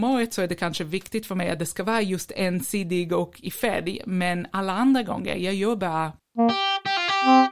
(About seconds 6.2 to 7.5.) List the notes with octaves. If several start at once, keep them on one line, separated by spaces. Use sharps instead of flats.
A#3
G4
G4
F4
G4
C4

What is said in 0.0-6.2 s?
året så är det kanske viktigt för mig att det ska vara just ensidig och i färg, men alla andra gånger, jag gör bara